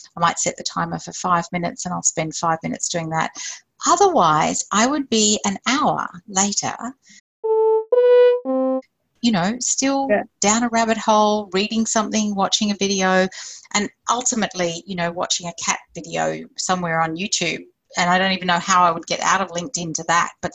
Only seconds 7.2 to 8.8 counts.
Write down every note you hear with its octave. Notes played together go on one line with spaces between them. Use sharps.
A4
B4
C4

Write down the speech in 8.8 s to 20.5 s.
you know, still Yeah. down a rabbit hole, reading something, watching a video, and ultimately, you know, watching a cat video somewhere on YouTube. And I don't even know how I would get out of LinkedIn to that, but